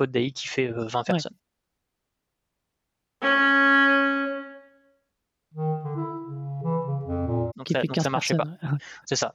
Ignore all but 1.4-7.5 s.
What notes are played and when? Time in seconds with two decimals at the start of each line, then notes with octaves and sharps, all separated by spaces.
3.22 C#4
5.54 D#3
5.84 D3
5.96 E4
6.21 C#3
6.63 E3
6.86 C#3
7.05 F2
7.27 A#2